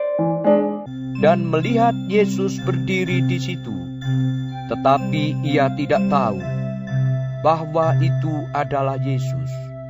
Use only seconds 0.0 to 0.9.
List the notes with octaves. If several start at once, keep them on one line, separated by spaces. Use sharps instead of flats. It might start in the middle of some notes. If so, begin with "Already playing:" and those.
Already playing: C5 D5
E3
G#3 D4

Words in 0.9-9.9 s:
dan melihat Yesus berdiri di situ, tetapi ia tidak tahu bahwa itu adalah Yesus.